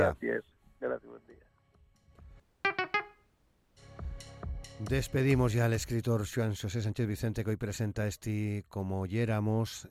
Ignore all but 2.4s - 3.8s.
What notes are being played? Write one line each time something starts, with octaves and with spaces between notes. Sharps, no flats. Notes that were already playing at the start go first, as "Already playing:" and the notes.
G4
F#4
G#4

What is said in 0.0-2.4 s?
Gracias, gracias, buen día.